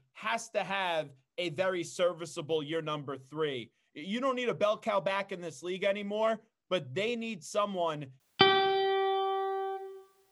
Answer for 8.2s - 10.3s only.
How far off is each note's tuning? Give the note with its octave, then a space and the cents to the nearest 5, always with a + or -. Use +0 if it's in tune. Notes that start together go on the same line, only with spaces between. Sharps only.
G4 -20